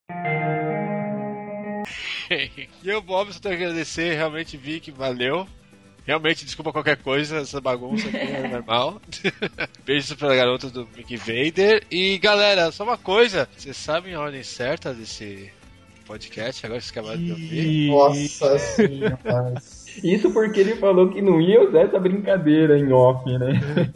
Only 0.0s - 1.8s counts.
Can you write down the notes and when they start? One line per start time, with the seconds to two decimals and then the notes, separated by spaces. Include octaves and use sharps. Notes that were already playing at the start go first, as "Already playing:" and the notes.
0.09 F3
0.24 D#3 F5
0.39 D#3
0.55 D#3
0.70 G#3
0.87 G#3
1.01 C#3
1.18 G#3
1.32 G#3
1.48 G#3
1.64 G#3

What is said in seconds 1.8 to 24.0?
e eu, Bob, só tenho que agradecer. Realmente vi que valeu. Realmente, desculpa qualquer coisa, essa bagunça aqui é normal. Beijos pra garota do Mickey Vader. E galera, só uma coisa: vocês sabem a ordem certa desse podcast? Agora vocês acabaram de ouvir. Nossa senhora. Isso porque ele falou que não ia usar essa brincadeira em off, né?